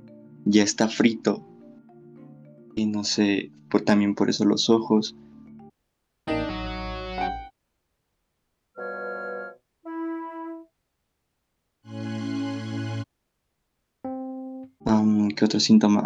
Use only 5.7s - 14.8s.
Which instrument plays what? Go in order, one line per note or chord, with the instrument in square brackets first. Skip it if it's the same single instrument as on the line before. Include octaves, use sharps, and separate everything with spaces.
[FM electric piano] A1 A#3 G5 [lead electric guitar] D4 [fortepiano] D#4
[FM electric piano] A1 [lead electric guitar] F#3 F#4
[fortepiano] F#5 G5
[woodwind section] B2 F3 G3 B4 C#5 F6
E4
[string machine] A2 C#4 G#5 C6 F#6
[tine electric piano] C4